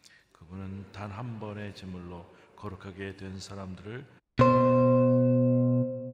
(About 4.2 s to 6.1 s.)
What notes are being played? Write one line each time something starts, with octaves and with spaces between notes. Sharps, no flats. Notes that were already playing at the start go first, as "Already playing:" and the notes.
B2 C5